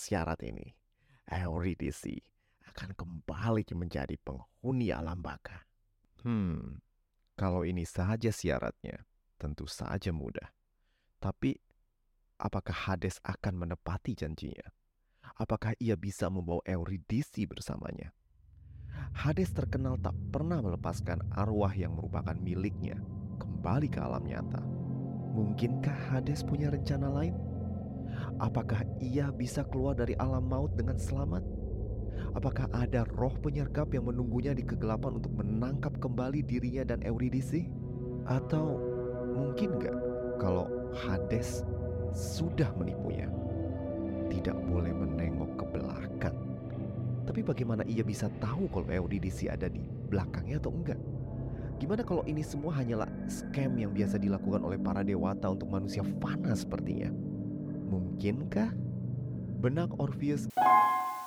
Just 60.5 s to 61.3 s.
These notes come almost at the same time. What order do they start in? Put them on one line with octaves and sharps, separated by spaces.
F#5 G#5 C6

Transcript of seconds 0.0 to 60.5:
syarat ini, Eurydice akan kembali menjadi penghuni alam baka. Hmm, kalau ini saja syaratnya, tentu saja mudah. Tapi, apakah Hades akan menepati janjinya? Apakah ia bisa membawa Eurydice bersamanya? Hades terkenal tak pernah melepaskan arwah yang merupakan miliknya kembali ke alam nyata. Mungkinkah Hades punya rencana lain? Apakah ia bisa keluar dari alam maut dengan selamat? Apakah ada roh penyergap yang menunggunya di kegelapan untuk menangkap kembali dirinya dan Eurydice? Atau mungkin nggak kalau Hades sudah menipunya? Tidak boleh menengok ke belakang. Tapi bagaimana ia bisa tahu kalau Eurydice ada di belakangnya atau enggak? Gimana kalau ini semua hanyalah scam yang biasa dilakukan oleh para dewata untuk manusia fana sepertinya? Mungkinkah? Benak Orpheus